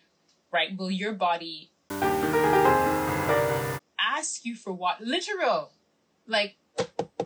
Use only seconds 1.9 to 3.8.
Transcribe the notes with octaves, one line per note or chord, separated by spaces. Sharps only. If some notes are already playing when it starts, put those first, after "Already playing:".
Already playing: G2
D#2 G4
D#3
A#4
D#2 G#4
G4 A#4
F2 G#4 C5
D#3
G1
C2 A#4 D5
C2